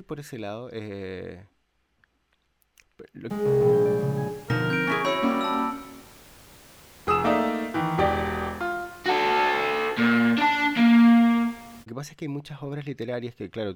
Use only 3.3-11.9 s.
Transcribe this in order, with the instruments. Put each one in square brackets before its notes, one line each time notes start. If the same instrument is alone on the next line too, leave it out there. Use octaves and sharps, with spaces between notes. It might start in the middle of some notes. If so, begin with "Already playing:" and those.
[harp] G#3
C2
A#1
G6
D5
C#3
G#5
[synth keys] B2 D3 F3 [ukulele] D#4 [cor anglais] A#4 [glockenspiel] A#6
[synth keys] C4 [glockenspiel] G6 D7
[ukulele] C#4 E4 G#4 [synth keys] C#6
[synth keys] E4 F#4 [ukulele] C#5 [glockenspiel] B5 E6 C#7
[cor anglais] G3 [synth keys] A#3 C#4 F#4
[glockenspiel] A5 E6
[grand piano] F1 G#4 D#6 E6 E7
A3 A#3 D#4 D5 E5
D#3 E3
E1 E2 G4 D5
F4
[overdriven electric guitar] F#4 A4
A#2
D4 A5
A#3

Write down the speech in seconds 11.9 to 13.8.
que pasa es que hay muchas obras literarias que, claro,